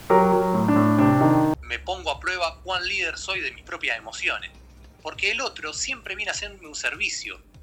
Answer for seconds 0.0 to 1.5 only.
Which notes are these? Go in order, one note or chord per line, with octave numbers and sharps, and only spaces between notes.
F#3 G4 A#4
F#3
A2
D4
A2
C3 D4
D#3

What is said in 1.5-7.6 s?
me pongo a prueba cuán líder soy de mis propias emociones. Porque el otro siempre viene a hacerme un servicio.